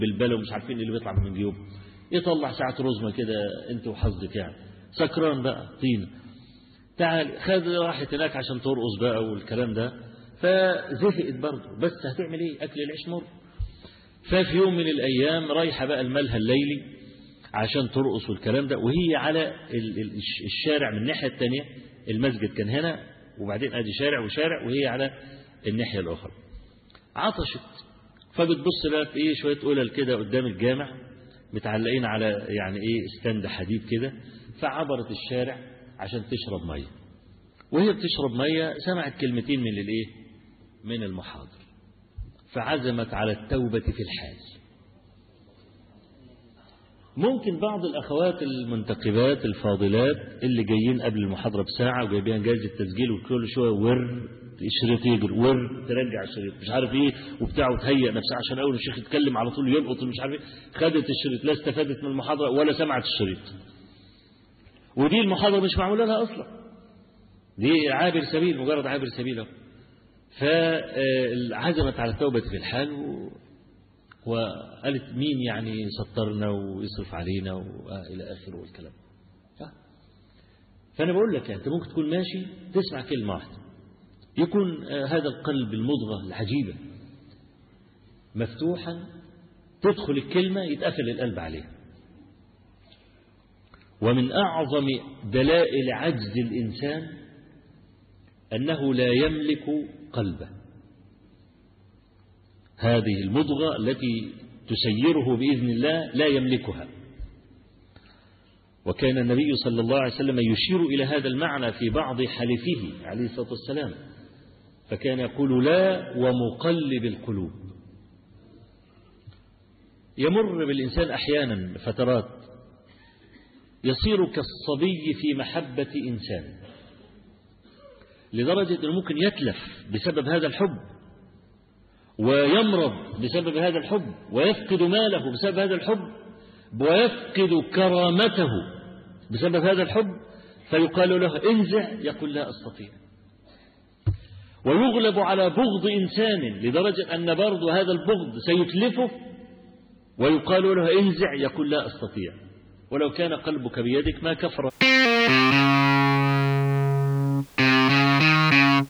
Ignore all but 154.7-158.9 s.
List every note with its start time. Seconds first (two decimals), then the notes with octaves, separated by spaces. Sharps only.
154.82 C4
155.05 A#3
155.28 C3
155.52 C#3
157.59 C3
157.90 C#3
158.21 D#3
158.52 C#3